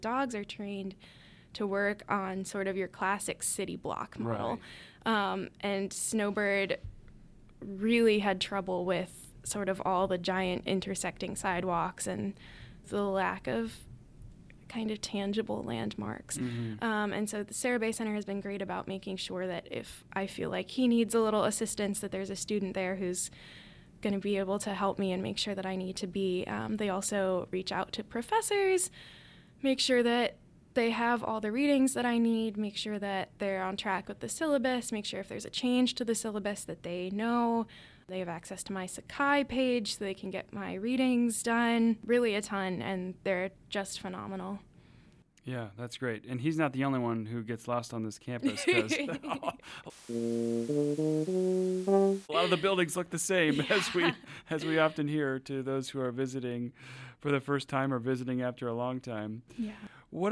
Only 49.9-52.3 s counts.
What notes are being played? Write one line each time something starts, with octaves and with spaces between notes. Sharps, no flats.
A#2
D3
D#3
F#3
G3